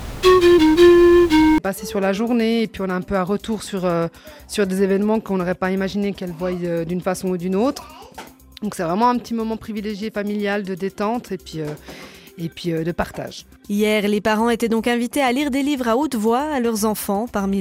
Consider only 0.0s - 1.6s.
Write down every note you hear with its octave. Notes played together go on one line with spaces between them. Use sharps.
F#4
F4
D#4
F4
D#4